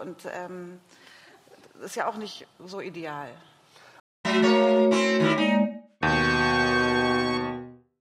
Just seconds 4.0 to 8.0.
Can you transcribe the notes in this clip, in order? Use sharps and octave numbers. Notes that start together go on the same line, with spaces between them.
F#3 A3 F#4 E5
G#3 A#3 C#5
C4 C#4 E4
D#3 G3 E4
G#3 A#3 D#4 D5
D#2 B2 C#6 G6